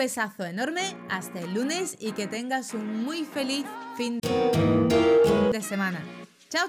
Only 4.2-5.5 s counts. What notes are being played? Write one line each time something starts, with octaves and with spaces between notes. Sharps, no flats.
D#3 F#3 B3 C4
D#2 G#2 D#3 E3
C#4 E4 F4 G4 A#4
F#3 G#3 C#4 B4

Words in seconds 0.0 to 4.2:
besazo enorme, hasta el lunes y que tengas un muy feliz fin